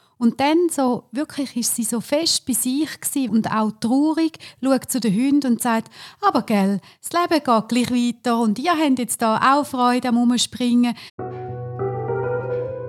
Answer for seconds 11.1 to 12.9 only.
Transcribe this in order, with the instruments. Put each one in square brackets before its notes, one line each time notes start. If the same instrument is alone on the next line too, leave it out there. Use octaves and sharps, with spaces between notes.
[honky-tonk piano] B2 F#4
B2
B2 G4
A4
B2 A#4
B4
B2 C5
B4
C5
B2